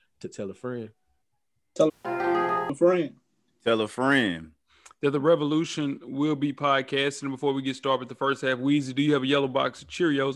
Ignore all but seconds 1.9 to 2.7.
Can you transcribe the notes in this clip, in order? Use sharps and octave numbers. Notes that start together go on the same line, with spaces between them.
C3 F4
F3 G4
G#4
C3
G#4